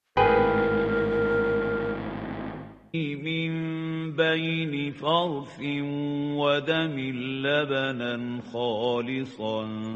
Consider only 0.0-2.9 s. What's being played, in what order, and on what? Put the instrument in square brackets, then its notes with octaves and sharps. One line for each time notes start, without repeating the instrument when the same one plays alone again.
[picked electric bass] G#1 A2 [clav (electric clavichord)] G#4 B4 G5 [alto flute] A#4